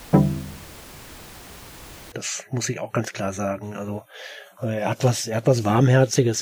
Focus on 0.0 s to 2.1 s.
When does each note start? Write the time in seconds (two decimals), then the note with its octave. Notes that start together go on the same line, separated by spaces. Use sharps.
0.13 E2 D3 G3 C4 E4